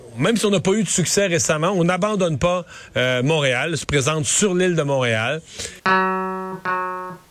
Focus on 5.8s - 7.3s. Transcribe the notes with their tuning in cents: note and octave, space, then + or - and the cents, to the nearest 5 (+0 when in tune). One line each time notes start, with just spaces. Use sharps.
F#3 +25
F#3 -20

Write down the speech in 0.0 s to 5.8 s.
même si on n'a pas eu de succès récemment, on n'abandonne pas Montréal, se présente sur l'île de Montréal.